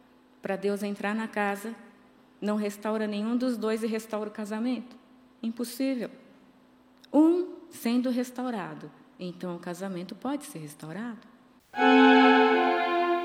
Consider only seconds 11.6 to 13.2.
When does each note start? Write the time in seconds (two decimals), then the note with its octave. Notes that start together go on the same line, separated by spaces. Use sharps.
11.75 C4 A4 F#5 G#5
12.54 F4